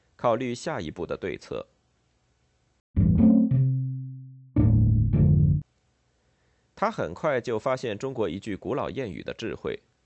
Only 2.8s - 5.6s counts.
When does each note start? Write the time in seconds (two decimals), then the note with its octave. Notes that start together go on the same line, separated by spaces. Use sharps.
2.96 A1 E2 G2
3.18 F#3 A3 C4 C#4
3.51 C3
4.56 G1 D#2 A2 D4
5.13 G#1 F2 D3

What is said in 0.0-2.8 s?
考虑下一步的对策。